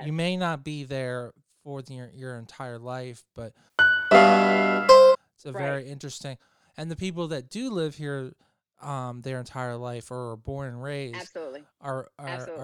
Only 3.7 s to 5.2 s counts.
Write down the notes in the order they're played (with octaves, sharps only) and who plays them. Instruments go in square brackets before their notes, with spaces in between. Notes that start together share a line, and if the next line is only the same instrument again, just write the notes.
[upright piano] F#6
[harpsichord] G2 B2 [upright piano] E5 F5
[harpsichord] C5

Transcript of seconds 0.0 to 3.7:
you may not be there for the, your, your entire life, but